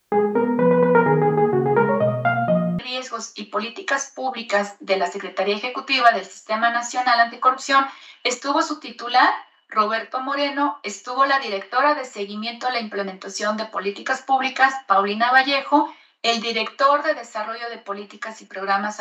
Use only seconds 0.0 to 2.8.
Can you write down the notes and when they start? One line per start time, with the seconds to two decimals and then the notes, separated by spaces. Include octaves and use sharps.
0.12 G#3 G#4
0.35 B3 A#4
0.58 F3 B4
0.71 B4
0.83 B3 B4
0.95 A#4
1.06 D#3 G#4
1.22 G#4
1.30 A#3
1.37 G#4
1.53 C#3 F#4
1.66 G#4
1.77 G#3 A#4
1.89 C#5
2.00 B2 D#5
2.25 A#3 F5
2.48 F3 D#5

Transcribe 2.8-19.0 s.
Riesgos y Políticas Públicas de la Secretaría Ejecutiva del Sistema Nacional Anticorrupción estuvo su titular, Roberto Moreno, estuvo la directora de seguimiento a la implementación de políticas públicas, Paulina Vallejo, el director de desarrollo de políticas y programas